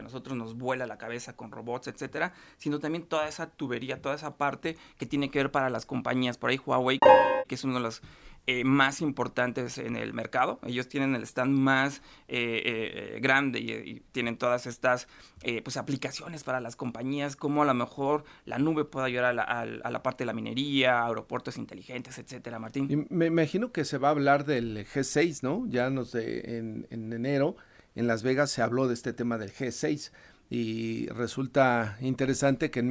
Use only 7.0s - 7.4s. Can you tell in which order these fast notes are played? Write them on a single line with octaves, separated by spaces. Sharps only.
A#5 C5 G#5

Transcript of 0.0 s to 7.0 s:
a nosotros nos vuela la cabeza con robots, etcétera, sino también toda esa tubería, toda esa parte que tiene que ver para las compañías. Por ahí Huawei,